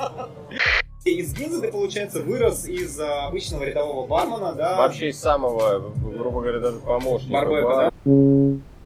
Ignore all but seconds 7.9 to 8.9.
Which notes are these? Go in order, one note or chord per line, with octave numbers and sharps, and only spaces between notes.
C#3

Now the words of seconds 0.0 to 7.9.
Из Гинзы ты, получается, вырос из а, обычного рядового бармена, да? Вообще из самого, грубо говоря, даже помощника Барбека, да?